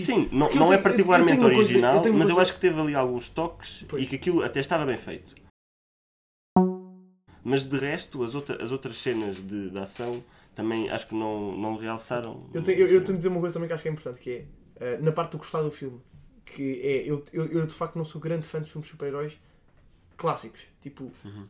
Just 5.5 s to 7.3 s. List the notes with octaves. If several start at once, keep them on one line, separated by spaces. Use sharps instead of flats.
F#3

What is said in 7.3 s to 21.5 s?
Mas de resto, as, outra, as outras cenas de, de ação também acho que não, não realçaram. Eu tenho, eu, eu tenho de dizer uma coisa também que acho que é importante, que é eh, na parte do gostar do filme, que é eu, eu, eu de facto não sou grande fã de filmes de super-heróis clássicos, tipo Uhum.